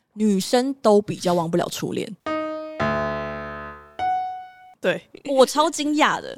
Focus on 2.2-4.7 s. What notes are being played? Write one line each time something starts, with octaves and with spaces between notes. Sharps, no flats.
D#4
D2
F#5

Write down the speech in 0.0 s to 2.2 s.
女生都比较忘不了初恋。